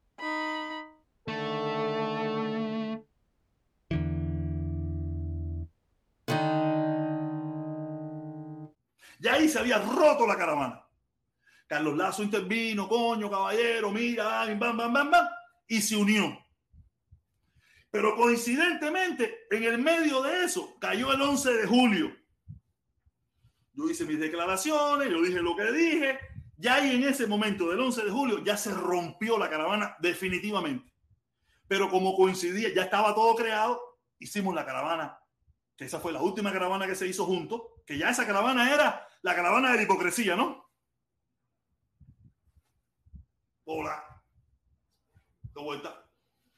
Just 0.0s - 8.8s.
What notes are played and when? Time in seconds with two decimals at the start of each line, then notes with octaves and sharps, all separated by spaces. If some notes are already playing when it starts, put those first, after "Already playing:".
0.20 D#4 B5
1.28 D3 D#3 A3 A4
3.91 E2 D3 E3
6.28 D3 D#3 D#4